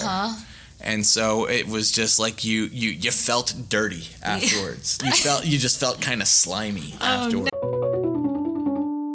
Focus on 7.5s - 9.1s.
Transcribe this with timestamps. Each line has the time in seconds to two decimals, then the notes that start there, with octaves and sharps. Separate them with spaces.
7.52 C#5
7.62 B2 B4
7.73 B4
7.82 C#5
7.93 F#4
8.03 E4
8.14 D4
8.24 C#4
8.35 D4
8.45 E4
8.55 D4
8.66 C#4
8.75 D4